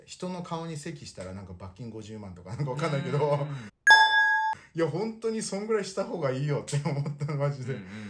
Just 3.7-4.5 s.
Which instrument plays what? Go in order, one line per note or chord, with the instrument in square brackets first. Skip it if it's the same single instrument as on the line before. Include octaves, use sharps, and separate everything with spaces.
[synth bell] A5 G#6